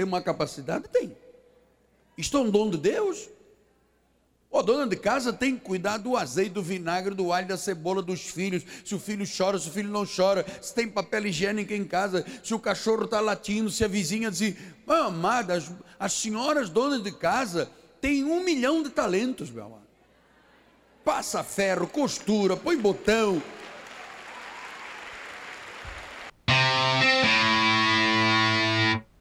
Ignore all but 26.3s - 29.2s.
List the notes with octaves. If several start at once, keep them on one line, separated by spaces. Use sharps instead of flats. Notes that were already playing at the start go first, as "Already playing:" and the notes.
C3
C4
A2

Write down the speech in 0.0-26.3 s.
uma capacidade? Tem. Isto é um dom de Deus. A dona de casa tem que cuidar do azeite, do vinagre, do alho, da cebola dos filhos. Se o filho chora, se o filho não chora, se tem papel higiênico em casa, se o cachorro está latindo, se a vizinha diz: oh, amada, as, as senhoras donas de casa têm um milhão de talentos, meu amado. Passa ferro, costura, põe botão,